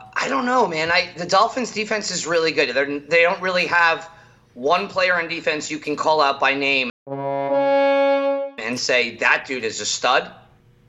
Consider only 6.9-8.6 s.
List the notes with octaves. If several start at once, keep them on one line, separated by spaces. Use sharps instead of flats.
C#3
C#4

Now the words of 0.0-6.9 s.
I don't know, man. I the Dolphins' defense is really good. They're, they don't really have one player on defense you can call out by name